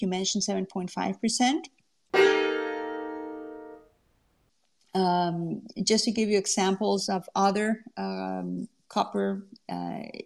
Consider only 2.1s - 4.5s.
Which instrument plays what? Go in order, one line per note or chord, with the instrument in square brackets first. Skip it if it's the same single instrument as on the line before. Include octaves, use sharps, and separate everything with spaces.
[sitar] A#3 D#4 A4 [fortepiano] G4